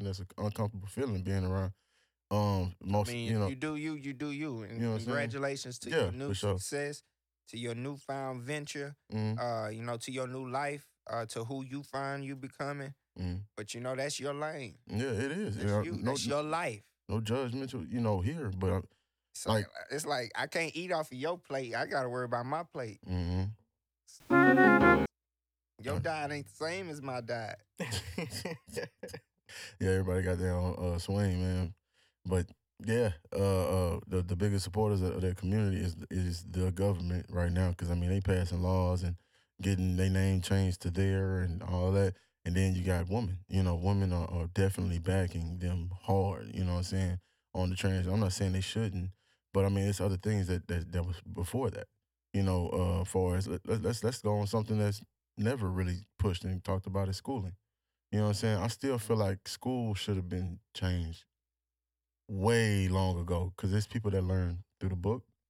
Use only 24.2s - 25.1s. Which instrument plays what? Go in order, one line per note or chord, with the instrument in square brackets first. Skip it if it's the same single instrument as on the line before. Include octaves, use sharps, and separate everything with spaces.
[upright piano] C#3 [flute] F4
[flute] F#4
[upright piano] C4
[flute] F#4
[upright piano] G#3 [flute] F4
[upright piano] D#2 [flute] F4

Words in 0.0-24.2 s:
That's an uncomfortable feeling being around. Um, most I mean, you know. you do you, you do you, and You know what I'm saying? congratulations to Yeah, your new sure. success, to your newfound venture. mhm. Uh, you know, to your new life, uh, to who you find you becoming. Mhm. But you know that's your lane. Yeah, it is. That's Yeah, you. no, that's your life. no judgmental, you know, here, but So Like- it's like I can't eat off of your plate. I gotta worry about my plate. hmm